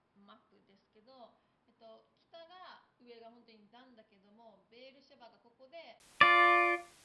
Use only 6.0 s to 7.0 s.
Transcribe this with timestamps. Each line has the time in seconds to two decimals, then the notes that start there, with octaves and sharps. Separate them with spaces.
6.21 F4 D5